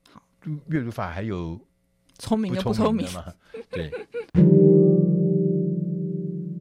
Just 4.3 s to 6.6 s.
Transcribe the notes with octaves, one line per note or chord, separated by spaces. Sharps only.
D3 D#3 F3 G3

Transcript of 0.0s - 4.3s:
好，阅读法还有聪明的不聪明吗？对，